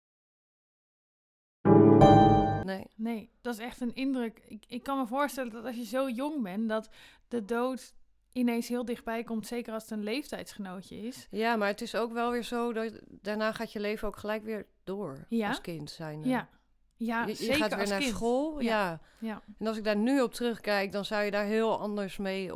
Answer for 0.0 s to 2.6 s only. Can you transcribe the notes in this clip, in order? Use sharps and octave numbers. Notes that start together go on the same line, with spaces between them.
A2 D3 E3 G3 G#3
G#1 D#3 G#3 D5 G5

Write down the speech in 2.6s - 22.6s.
nee. Nee, dat is echt een indruk. Ik, ik kan me voorstellen dat als je zo jong bent, dat de dood ineens heel dichtbij komt, zeker als het een leeftijdsgenootje is. Ja, maar het is ook wel weer zo dat daarna gaat je leven ook gelijk weer door Ja? als kind zijn. Ja, ja je, gaat weer als naar kind. school. Ja. Ja. Ja, En als ik daar nu op terugkijk, dan zou je daar heel anders mee